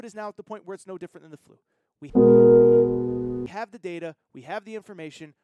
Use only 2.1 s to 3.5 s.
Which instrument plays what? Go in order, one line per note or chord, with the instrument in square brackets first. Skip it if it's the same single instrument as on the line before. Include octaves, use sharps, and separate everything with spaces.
[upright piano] B2 G#3 B3 [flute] A#4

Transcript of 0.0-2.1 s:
is now at the point where it's no different than the flu. We